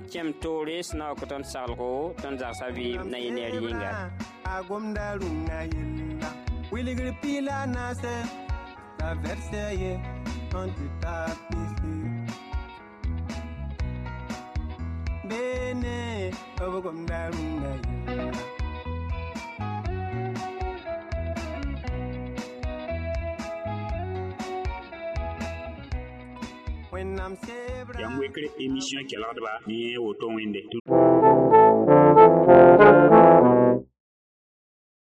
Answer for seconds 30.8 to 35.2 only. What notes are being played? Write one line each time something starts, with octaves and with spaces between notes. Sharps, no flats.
F2 C3 E3
D2 C3 E3 A4
A1 A2 E3 A4
F2 D3 F3
F2 E3 A4
D2 C3 F3
D2 D3 F3 G#3
F2 E3 A3
C2 B2 B3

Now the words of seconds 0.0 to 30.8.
tẽm toore sẽn na wa kõ tõnd saglgo tõnd zagsã vɩɩm na yẽ neer yĩnga a gomda yella wilgr la vɛrsɛ ye tɩ beene b gomda yella wẽnnaam seebra yam wekre émission kelgdba ne woto wẽnde tɩ